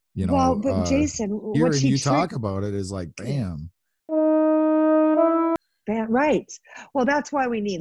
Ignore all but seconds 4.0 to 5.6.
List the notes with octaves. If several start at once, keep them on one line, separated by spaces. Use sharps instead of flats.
D#4
E4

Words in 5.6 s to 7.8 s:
Bam right. Well that's why we need